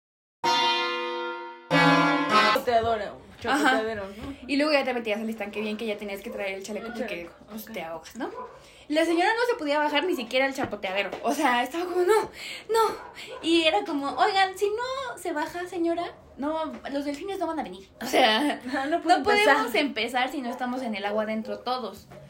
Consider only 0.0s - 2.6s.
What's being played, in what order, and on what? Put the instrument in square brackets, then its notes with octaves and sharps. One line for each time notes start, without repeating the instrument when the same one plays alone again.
[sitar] B3 F4 [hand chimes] A#5 B6
[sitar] E3 C#4 D4 [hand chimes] C5 F5 A5
[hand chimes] D5 C6
[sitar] G#3 A3 F#4